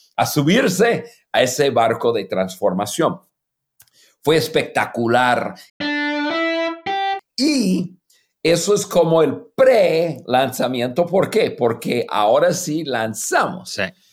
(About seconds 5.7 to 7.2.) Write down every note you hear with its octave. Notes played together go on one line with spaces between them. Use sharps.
D4
E4
G4